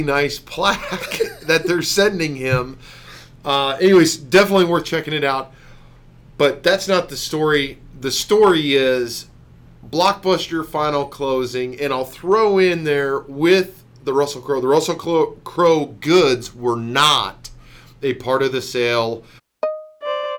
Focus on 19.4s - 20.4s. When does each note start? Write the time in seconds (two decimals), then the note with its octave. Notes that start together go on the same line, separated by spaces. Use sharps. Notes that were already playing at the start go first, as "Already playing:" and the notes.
19.63 D#5
20.03 C5 D5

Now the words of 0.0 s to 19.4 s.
nice plaque that they're sending him Uh, anyways, definitely worth checking it out. But that's not the story. The story is blockbuster final closing, and I'll throw in there with the Russell Crowe. The Russell Crowe goods were not a part of the sale.